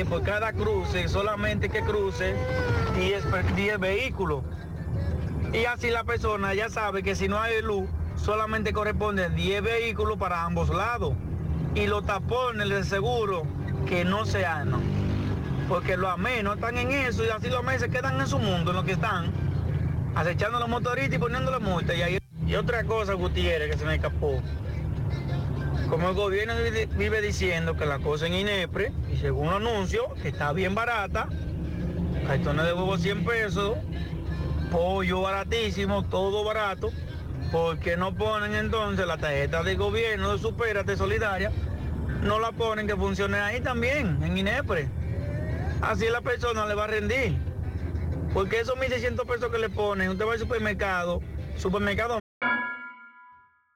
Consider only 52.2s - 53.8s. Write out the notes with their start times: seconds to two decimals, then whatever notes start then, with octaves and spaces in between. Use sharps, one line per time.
52.42 B5 F6 G#6 C#7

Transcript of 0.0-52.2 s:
por cada cruce, solamente que cruce 10, pe- 10 vehículos. Y así la persona ya sabe que si no hay luz, solamente corresponde 10 vehículos para ambos lados. Y los tapones de seguro que no se hagan. Porque los AME no están en eso y así los AME se quedan en su mundo, en lo que están, acechando a los motoristas y poniéndole multa. Y, ahí- y otra cosa, Gutiérrez, que se me escapó. Como el gobierno vive, diciendo que la cosa en INEPRE, y según anuncio, que está bien barata, cartones de huevo 100 pesos, pollo baratísimo, todo barato, ¿por qué no ponen entonces la tarjeta de gobierno de Supérate Solidaria? No la ponen que funcione ahí también, en INEPRE. Así la persona le va a rendir. Porque esos 1.600 pesos que le ponen, usted va al supermercado, supermercado